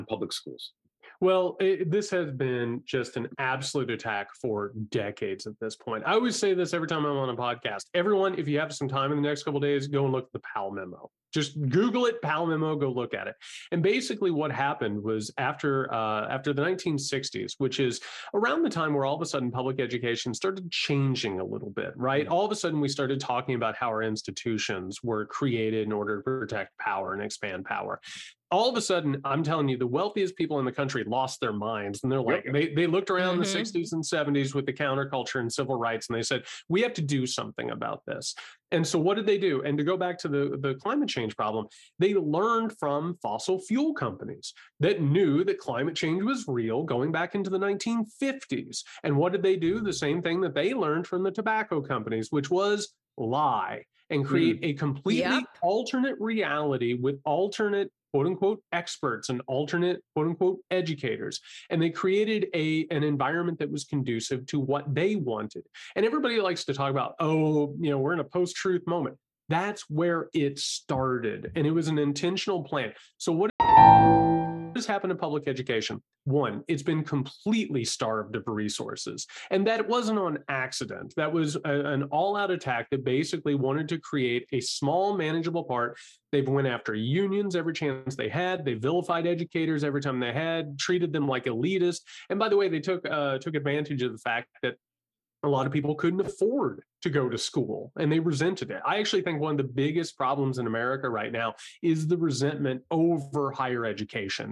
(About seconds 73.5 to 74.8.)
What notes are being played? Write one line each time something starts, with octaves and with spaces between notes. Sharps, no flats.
A#5
A5
A1 G5
E3